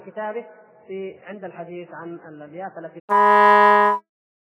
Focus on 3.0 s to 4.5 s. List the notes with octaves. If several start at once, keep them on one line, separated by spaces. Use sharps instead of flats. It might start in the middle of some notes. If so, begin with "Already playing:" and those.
G#3 B5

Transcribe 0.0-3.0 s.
كتابه في عند الحديث عن الأبيات التي